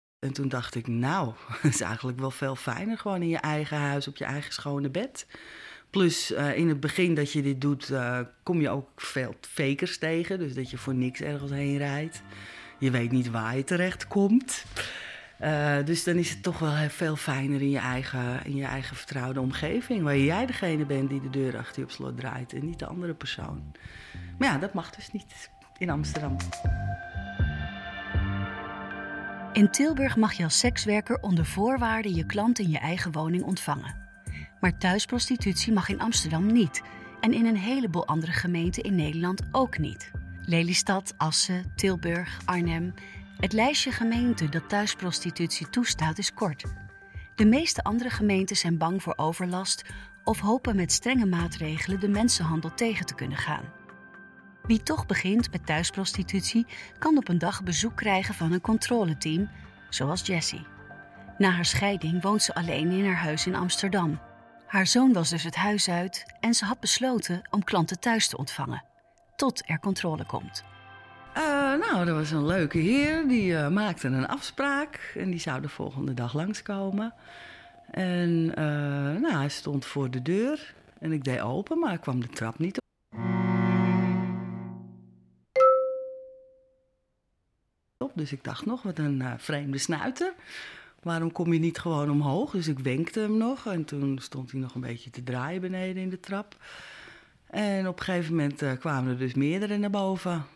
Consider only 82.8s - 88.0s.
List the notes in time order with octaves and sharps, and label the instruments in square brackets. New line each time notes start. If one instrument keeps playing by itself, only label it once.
[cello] A#2 F#3
[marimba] C5 E6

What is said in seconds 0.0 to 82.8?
En toen dacht ik, nou, het is eigenlijk wel veel fijner gewoon in je eigen huis op je eigen schone bed. Plus uh, in het begin dat je dit doet, uh, kom je ook veel fakers tegen. Dus dat je voor niks ergens heen rijdt. Je weet niet waar je terecht komt. Uh, dus dan is het toch wel veel fijner in je, eigen, in je eigen vertrouwde omgeving. Waar jij degene bent die de deur achter je op slot draait en niet de andere persoon. Maar ja, dat mag dus niet in Amsterdam. In Tilburg mag je als sekswerker onder voorwaarden je klant in je eigen woning ontvangen. Maar thuisprostitutie mag in Amsterdam niet en in een heleboel andere gemeenten in Nederland ook niet. Lelystad, Assen, Tilburg, Arnhem. Het lijstje gemeenten dat thuisprostitutie toestaat is kort. De meeste andere gemeenten zijn bang voor overlast of hopen met strenge maatregelen de mensenhandel tegen te kunnen gaan. Wie toch begint met thuisprostitutie, kan op een dag bezoek krijgen van een controleteam, zoals Jessie. Na haar scheiding woont ze alleen in haar huis in Amsterdam. Haar zoon was dus het huis uit en ze had besloten om klanten thuis te ontvangen, tot er controle komt. Uh, nou, er was een leuke heer, die uh, maakte een afspraak en die zou de volgende dag langskomen. En uh, nou, hij stond voor de deur en ik deed open, maar kwam de trap niet